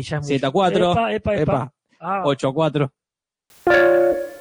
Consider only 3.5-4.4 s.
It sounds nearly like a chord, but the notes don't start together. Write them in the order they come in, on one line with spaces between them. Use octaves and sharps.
F4 D5 C#5